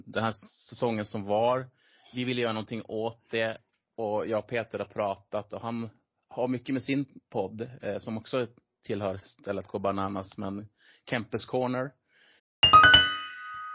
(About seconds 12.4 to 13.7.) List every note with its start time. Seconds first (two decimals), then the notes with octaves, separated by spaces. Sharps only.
12.63 F7
12.73 D#6
12.83 F#6
12.94 F#7